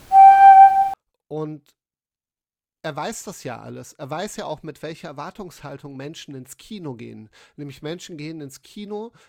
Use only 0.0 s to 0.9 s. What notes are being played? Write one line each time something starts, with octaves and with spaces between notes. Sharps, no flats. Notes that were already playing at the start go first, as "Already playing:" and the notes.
G5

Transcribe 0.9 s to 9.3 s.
Und er weiß das ja alles. Er weiß ja auch, mit welcher Erwartungshaltung Menschen ins Kino gehen. Nämlich Menschen gehen ins Kino,